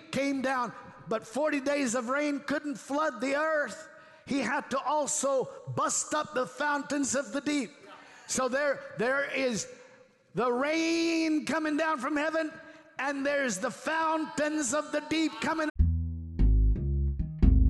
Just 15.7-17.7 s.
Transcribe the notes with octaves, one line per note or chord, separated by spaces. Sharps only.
E2
G#1
C#2
D#3
G#1 D2